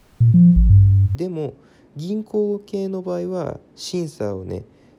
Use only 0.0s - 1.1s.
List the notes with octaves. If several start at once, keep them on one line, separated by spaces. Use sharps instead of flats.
A#2
F3
A1
G2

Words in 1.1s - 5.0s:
でも銀行系の場合は審査をね